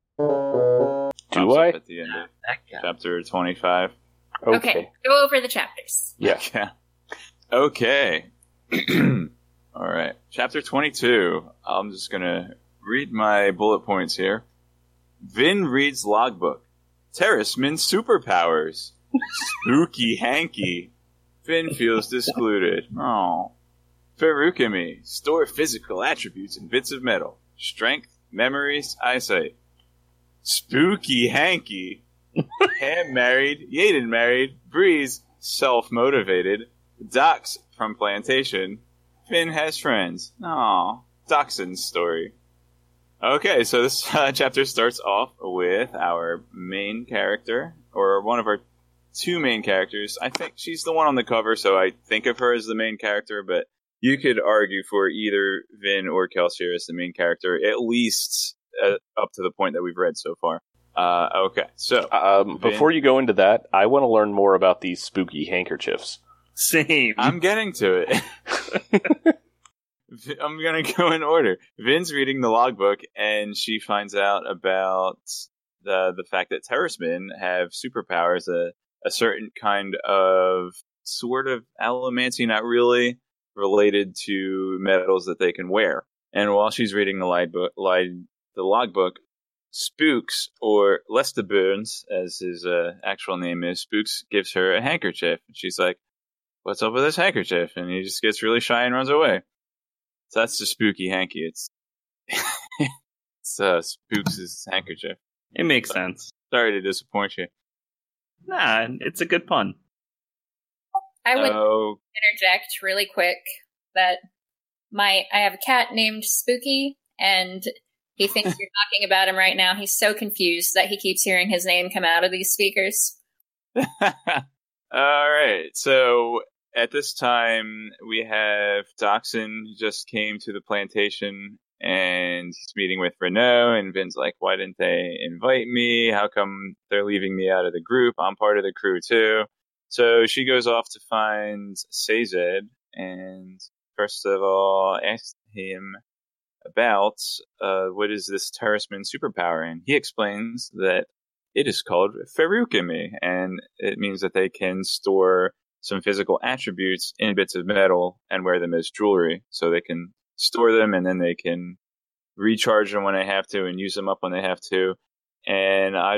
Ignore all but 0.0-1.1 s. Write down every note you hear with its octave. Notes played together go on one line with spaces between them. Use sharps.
D3
C#3
B2
C#3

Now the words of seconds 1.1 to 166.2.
Do Pops up I? At the end of chapter 25. okay, Okay, go over the chapters. yeah Yeah. Okay. All right. Chapter 22. I'm just going to read my bullet points here. Vin reads logbook. Terrisman superpowers. Spooky hanky. Vin feels discluded. Oh. Feruchemy. Store physical attributes in bits of metal. Strength, memories, eyesight. Spooky hanky. Ham married, Yeden married, Breeze self motivated, Dox from Plantation, Vin has friends. Aw, Dockson's story. Okay, so this uh, chapter starts off with our main character, or one of our two main characters. I think she's the one on the cover, so I think of her as the main character, but you could argue for either Vin or Kelsier as the main character, at least uh, up to the point that we've read so far. Uh, okay, so um, before you go into that i want to learn more about these spooky handkerchiefs Same. I'm getting to it. I'm gonna go in order. Vin's reading the logbook, and she finds out about the the fact that Terrismen have superpowers, a a certain kind of sort of allomancy, not really related to metals that they can wear. And while she's reading the light book, light, the logbook, Spooks or Lestibournes, as his uh, actual name is, Spooks gives her a handkerchief. And she's like, "What's up with this handkerchief?" And he just gets really shy and runs away. So that's the spooky hanky. It's it's uh, Spooks' handkerchief. It makes sense. Sorry to disappoint you. Nah, it's a good pun. I would Oh, interject really quick that my I have a cat named Spooky and he thinks you're talking about him right now. He's so confused that he keeps hearing his name come out of these speakers. All right. So at this time, we have Dockson who just came to the plantation and he's meeting with Renoux. And Vin's like, why didn't they invite me? How come they're leaving me out of the group? I'm part of the crew too. So she goes off to find Sazed and first of all asks him about uh, what is this Terrisman superpower, and he explains that it is called Feruchemy, and it means that they can store some physical attributes in bits of metal and wear them as jewelry. So they can store them and then they can recharge them when they have to and use them up when they have to. And I